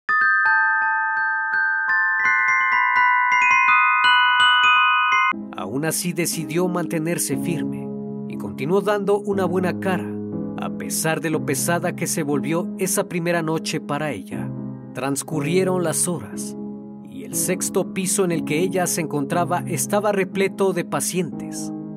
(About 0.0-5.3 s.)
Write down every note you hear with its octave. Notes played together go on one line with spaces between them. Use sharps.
D#6 A6
G6
A5 G6
A5
G6
F#6 G6
C6 A6
B6
C6 F#6 C7
B6
C6 C7
C6
B5 B6
B5 F#6 B6
B5 C7
D#7
C6 C7
D#6 F#6 D#7
B5 F#6 F#7
D#6 F#6 F#7
D#6 D#7
C6
C6 C7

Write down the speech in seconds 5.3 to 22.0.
Aún así decidió mantenerse firme y continuó dando una buena cara, a pesar de lo pesada que se volvió esa primera noche para ella. Transcurrieron las horas y el sexto piso en el que ella se encontraba estaba repleto de pacientes.